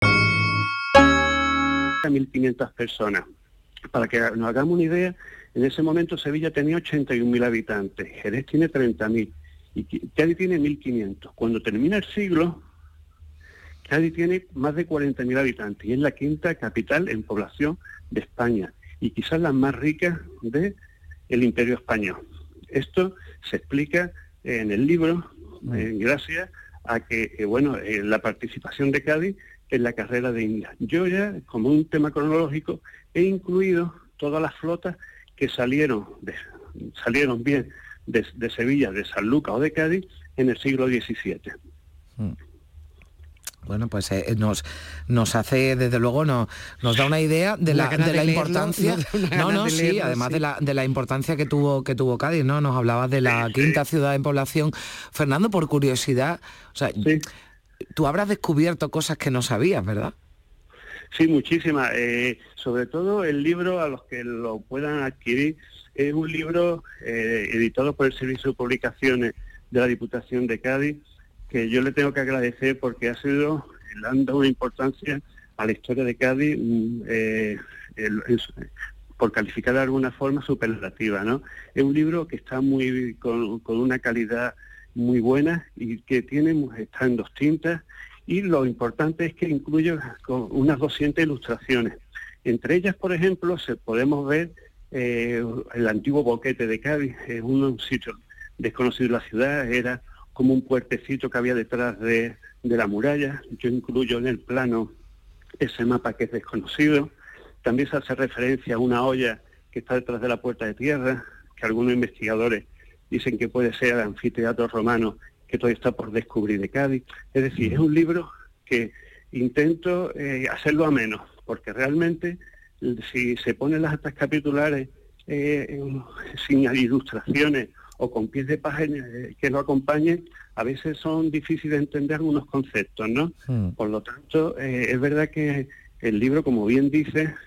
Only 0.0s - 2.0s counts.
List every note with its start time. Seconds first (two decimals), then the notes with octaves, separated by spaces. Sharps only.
0.02 A1 G#2 C#6 F6 C#7
0.95 D#2 C#4 C#5 G#5 E6 G#6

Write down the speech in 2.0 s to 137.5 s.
a 1.500 personas. Para que nos hagamos una idea, en ese momento Sevilla tenía 81.000 habitantes, Jerez tiene 30.000 y Cádiz tiene 1.500. Cuando termina el siglo, Cádiz tiene más de 40.000 habitantes y es la quinta capital en población de España y quizás la más rica del Imperio Español. Esto se explica en el libro mm. eh, gracias a que, eh, bueno, eh, la participación de Cádiz en la carrera de India. Yo ya, como un tema cronológico, he incluido todas las flotas que salieron, salieron bien de, Sevilla, de San Lucas o de Cádiz en el siglo XVII. Bueno, pues eh, nos, nos hace, desde luego, no, nos da una idea de la, de la importancia. no, no, sí, además De, la, de la importancia que tuvo, que tuvo Cádiz, ¿no? Nos hablabas de la quinta ciudad en población. Fernando, por curiosidad, o sea, tú habrás descubierto cosas que no sabías, ¿verdad? Sí, muchísimas. Eh, sobre todo el libro, a los que lo puedan adquirir, es un libro eh, editado por el Servicio de Publicaciones de la Diputación de Cádiz que yo le tengo que agradecer porque ha sido, le han dado una importancia a la historia de Cádiz mm, eh, por calificar de alguna forma superlativa, ¿no? Es un libro que está muy con, una calidad muy buena y que tiene está en dos tintas y lo importante es que incluye unas 200 ilustraciones. Entre ellas, por ejemplo, se podemos ver eh, el antiguo boquete de Cádiz, es un sitio desconocido de la ciudad, era como un puertecito que había detrás de, la muralla. Yo incluyo en el plano ese mapa que es desconocido. También se hace referencia a una olla que está detrás de la puerta de tierra, que algunos investigadores dicen que puede ser el anfiteatro romano que todavía está por descubrir de Cádiz. Es decir, es un libro que intento eh, hacerlo a menos, porque realmente si se ponen las actas capitulares eh, sin ilustraciones o con pies de página eh, que lo acompañen, a veces son difíciles de entender algunos conceptos, ¿no? Hmm. Por lo tanto, eh, es verdad que el libro, como bien dice,